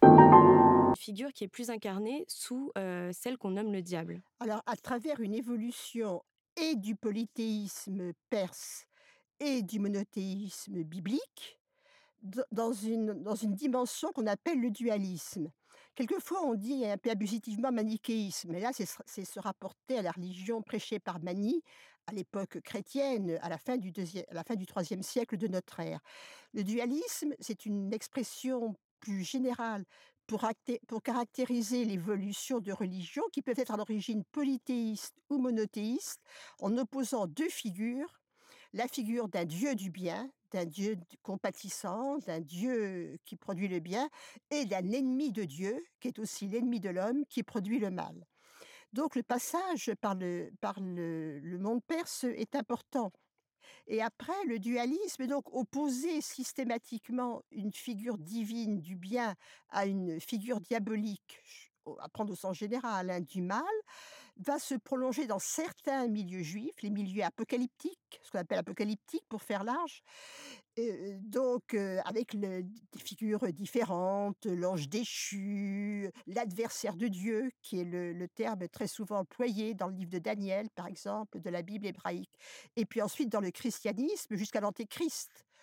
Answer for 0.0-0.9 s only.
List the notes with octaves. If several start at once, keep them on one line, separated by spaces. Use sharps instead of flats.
G1 F2 D#3 A3 G5
G5 A#5
A5 C6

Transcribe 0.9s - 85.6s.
figure qui est plus incarnée sous euh, celle qu'on nomme le diable? Alors, à travers une évolution et du polythéisme perse et du monothéisme biblique, dans une, dans une dimension qu'on appelle le dualisme. Quelquefois, on dit un peu abusivement manichéisme, mais là, c'est se rapporter à la religion prêchée par Mani à l'époque chrétienne, à la fin du deuxième, à la fin du troisième siècle de notre ère. Le dualisme, c'est une expression plus générale pour, caractériser l'évolution de religions qui peuvent être à l'origine polythéiste ou monothéiste, en opposant deux figures, la figure d'un Dieu du bien, d'un Dieu compatissant, d'un Dieu qui produit le bien, et d'un ennemi de Dieu, qui est aussi l'ennemi de l'homme, qui produit le mal. Donc le passage par le monde perse est important. Et après, le dualisme, donc opposer systématiquement une figure divine du bien à une figure diabolique à prendre au sens général, hein, du mal, va se prolonger dans certains milieux juifs, les milieux apocalyptiques, ce qu'on appelle apocalyptiques pour faire large, donc avec des figures différentes, l'ange déchu, l'adversaire de Dieu, qui est le, le, terme très souvent employé dans le livre de Daniel, par exemple, de la Bible hébraïque, et puis ensuite dans le christianisme jusqu'à l'antéchrist